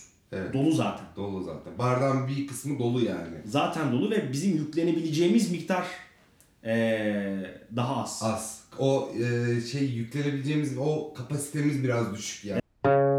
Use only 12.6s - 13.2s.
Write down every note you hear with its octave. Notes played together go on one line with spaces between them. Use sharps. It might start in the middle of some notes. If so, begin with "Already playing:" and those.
C#3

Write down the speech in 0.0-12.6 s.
Evet. dolu zaten. Dolu zaten. Bardağın bir kısmı dolu yani. Zaten dolu ve bizim yüklenebileceğimiz miktar eee, daha az. Az. O e, şey yüklenebileceğimiz o kapasitemiz biraz düşük yani.